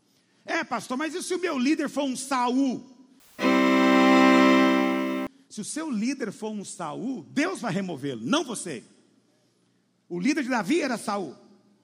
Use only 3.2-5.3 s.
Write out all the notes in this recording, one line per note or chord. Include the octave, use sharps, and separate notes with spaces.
G3 C4 E4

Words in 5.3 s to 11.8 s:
Se o seu líder for um Saul, Deus vai removê-lo, não você. O líder de Davi era Saul,